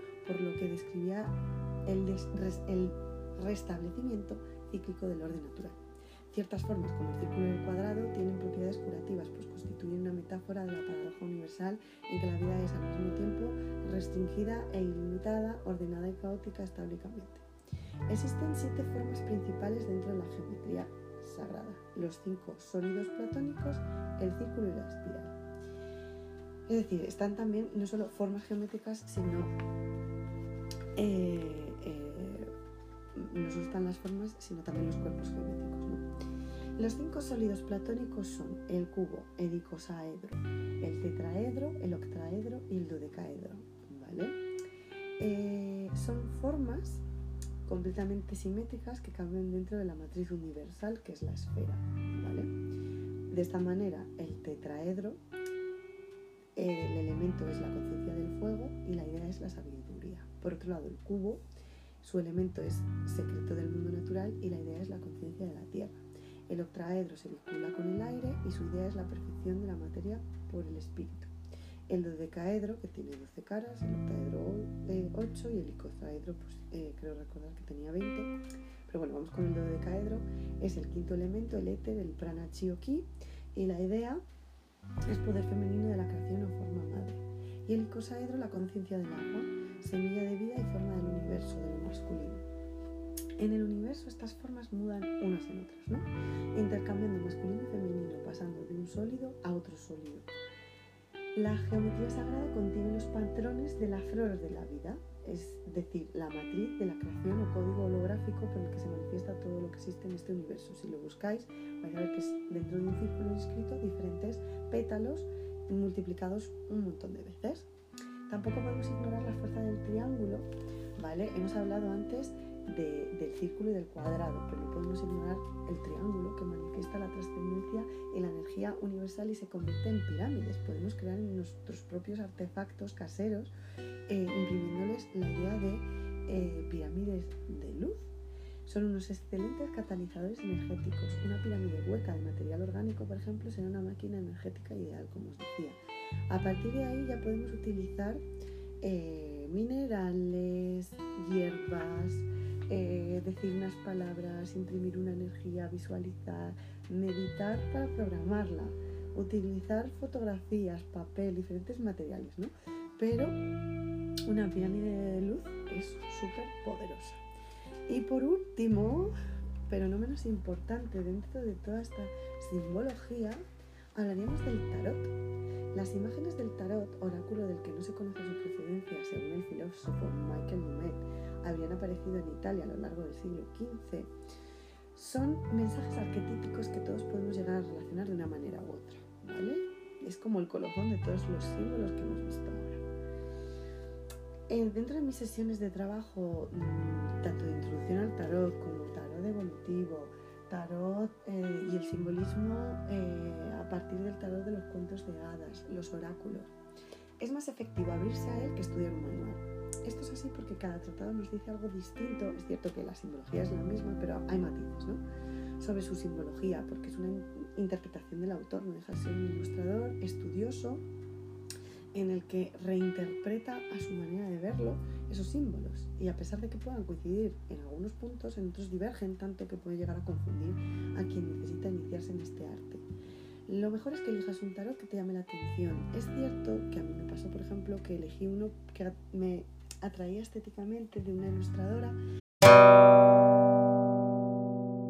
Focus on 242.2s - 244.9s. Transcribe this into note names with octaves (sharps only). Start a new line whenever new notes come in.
B2 G3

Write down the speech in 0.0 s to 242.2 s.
por lo que describía el, el restablecimiento cíclico del orden natural. Ciertas formas, como el círculo y el cuadrado, tienen propiedades curativas, pues constituyen una metáfora de la paradoja universal en que la vida es al mismo tiempo restringida e ilimitada, ordenada y caótica estáblicamente. Existen siete formas principales dentro de la geometría sagrada, los cinco sólidos platónicos, el círculo y la espiral. Es decir, están también no solo formas geométricas, sino no solo están las formas, sino también los cuerpos geométricos. Los cinco sólidos platónicos son el cubo, el icosaedro, el tetraedro, el octaedro y el dodecaedro. ¿vale? Eh, son formas completamente simétricas que caben dentro de la matriz universal que es la esfera. ¿vale? De esta manera, el tetraedro, el elemento es la conciencia del fuego y la idea es la sabiduría. Por otro lado, el cubo, su elemento es secreto del mundo natural y la idea es la conciencia de la tierra. El octaedro se vincula con el aire y su idea es la perfección de la materia por el espíritu el dodecaedro, que tiene 12 caras, el octaedro 8 y el icosaedro, pues eh, creo recordar que tenía 20. Pero bueno, vamos con el dodecaedro. Es el quinto elemento, el éter, el prana ki, y la idea es poder femenino de la creación o forma madre. Y el icosaedro, la conciencia del agua, semilla de vida y forma del universo, de lo masculino. En el universo estas formas mudan unas en otras, ¿no? Intercambiando masculino y femenino, pasando de un sólido a otro sólido. La geometría sagrada contiene los patrones de la flor de la vida, es decir, la matriz de la creación o código holográfico por el que se manifiesta todo lo que existe en este universo. Si lo buscáis, vais a ver que es dentro de un círculo inscrito diferentes pétalos multiplicados un montón de veces. Tampoco podemos ignorar la fuerza del triángulo, ¿vale? Hemos hablado antes del círculo y del cuadrado, pero no podemos ignorar el triángulo que manifiesta la trascendencia y la energía universal y se convierte en pirámides. Podemos crear nuestros propios artefactos caseros eh, imprimiéndoles la idea de eh, pirámides de luz. Son unos excelentes catalizadores energéticos. Una pirámide hueca de material orgánico, por ejemplo, será una máquina energética ideal, como os decía. A partir de ahí ya podemos utilizar eh, minerales, hierbas, eh, decir unas palabras, imprimir una energía, visualizar, meditar para programarla, utilizar fotografías, papel, diferentes materiales, ¿no? Pero una pirámide de luz es súper poderosa. Y por último, pero no menos importante dentro de toda esta simbología, hablaríamos del tarot. Las imágenes del tarot, oráculo del que no se conoce su procedencia, según el filósofo Michael Numet, habrían aparecido en Italia a lo largo del siglo XV, son mensajes arquetípicos que todos podemos llegar a relacionar de una manera u otra. ¿vale? Es como el colofón de todos los símbolos que hemos visto ahora. dentro de mis sesiones de trabajo, mm, tanto de introducción al tarot como tarot evolutivo, tarot eh, y el simbolismo eh, a partir del tarot de los cuentos de hadas, los oráculos, es más efectivo abrirse a él que estudiar un manual. Esto es así porque cada tratado nos dice algo distinto. Es cierto que la simbología es la misma, pero hay matices ¿no? sobre su simbología, porque es una interpretación del autor, no deja de ser un ilustrador estudioso en el que reinterpreta a su manera de verlo esos símbolos. Y a pesar de que puedan coincidir en algunos puntos, en otros divergen tanto que puede llegar a confundir a quien necesita iniciarse en este arte. Lo mejor es que elijas un tarot que te llame la atención. Es cierto que a mí me pasó, por ejemplo, que elegí uno que me atraía estéticamente de una ilustradora